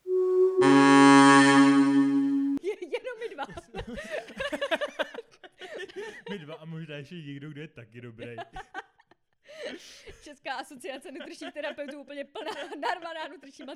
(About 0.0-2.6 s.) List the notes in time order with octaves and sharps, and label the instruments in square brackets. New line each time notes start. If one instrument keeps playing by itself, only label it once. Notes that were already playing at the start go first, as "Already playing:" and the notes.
[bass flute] F#4
[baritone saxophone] C#3 [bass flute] C#4